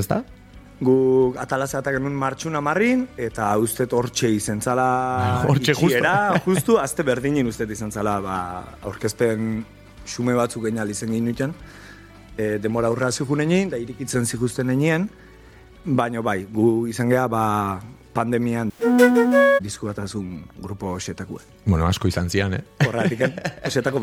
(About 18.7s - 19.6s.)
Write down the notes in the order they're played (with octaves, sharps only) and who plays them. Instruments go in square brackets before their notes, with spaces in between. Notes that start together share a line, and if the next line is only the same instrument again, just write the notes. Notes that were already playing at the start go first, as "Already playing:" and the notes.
[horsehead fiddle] B3 [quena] A#4
[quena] B4
A#4
C#5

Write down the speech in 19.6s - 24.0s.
disku bat azun grupo osetakue. Bueno, asko izan zian, eh? Horretik, osetako